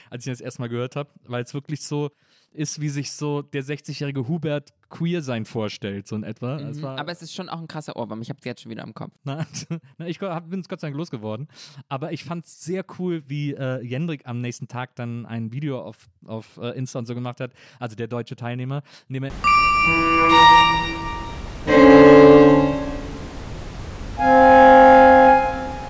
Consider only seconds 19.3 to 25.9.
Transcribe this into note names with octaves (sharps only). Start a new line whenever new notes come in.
D6 D7
E3
A#5
D3 C#4 C5
C4 F5 G#5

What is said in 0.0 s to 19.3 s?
als ich das erstmal gehört habe, weil es wirklich so ist, wie sich so der 60-jährige Hubert queer sein vorstellt, so in etwa. Es war, Mhm. Aber es ist schon auch ein krasser Ohrwurm. Ich habe es jetzt schon wieder im Kopf. na, na, ich bin es Gott sei Dank losgeworden. Aber ich fand es sehr cool, wie äh, Jendrik am nächsten Tag dann ein Video auf, auf äh, Insta und so gemacht hat, also der deutsche Teilnehmer, in dem er